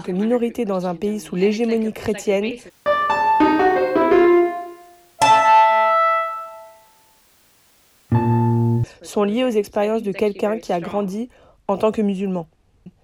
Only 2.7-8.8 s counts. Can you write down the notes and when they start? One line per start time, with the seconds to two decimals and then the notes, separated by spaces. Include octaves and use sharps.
2.86 D5
3.10 A5
3.40 D#4
3.59 F#4
3.76 C5
3.95 E4
4.11 F4
5.22 E5 A5
8.12 A#2 A5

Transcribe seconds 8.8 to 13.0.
sont liées aux expériences de quelqu'un qui a grandi en tant que musulman.